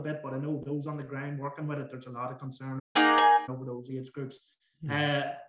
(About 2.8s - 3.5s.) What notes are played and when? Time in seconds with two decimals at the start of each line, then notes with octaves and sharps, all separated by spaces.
2.95 A#3 D#4 G#4 F#5
3.18 G#5